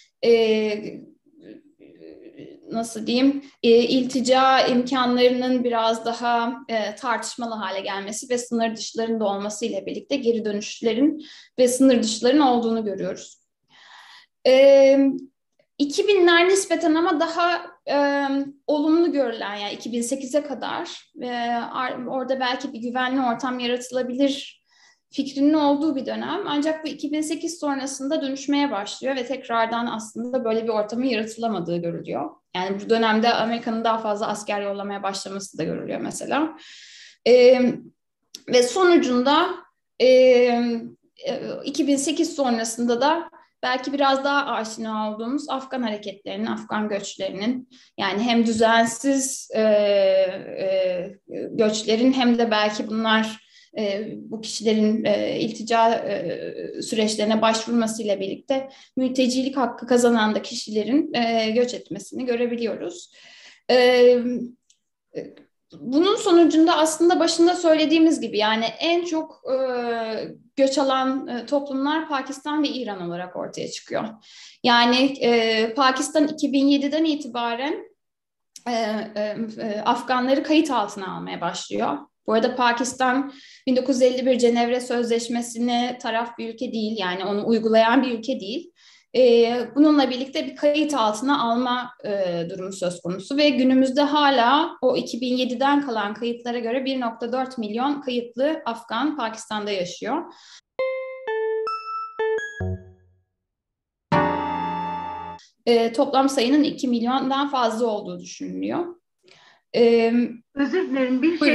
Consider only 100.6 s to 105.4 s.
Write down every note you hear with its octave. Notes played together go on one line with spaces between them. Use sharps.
C5
A4
E6
A4
G#6
F#2
F2 G3 D4 F#4 G#4 A5 A#5